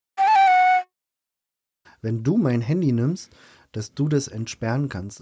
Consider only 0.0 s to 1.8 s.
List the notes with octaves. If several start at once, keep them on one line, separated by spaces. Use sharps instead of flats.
G5
A5
G5
F#5